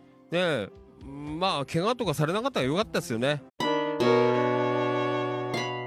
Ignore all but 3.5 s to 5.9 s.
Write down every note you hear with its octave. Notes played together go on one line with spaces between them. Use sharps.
D#3 D4 B5
B2 A#4 C#5
D4 C#5
F5 B5